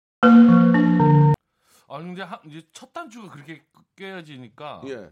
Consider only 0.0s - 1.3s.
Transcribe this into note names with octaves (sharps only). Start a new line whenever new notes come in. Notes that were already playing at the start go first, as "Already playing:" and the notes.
A#3 B4
F3
D4
D3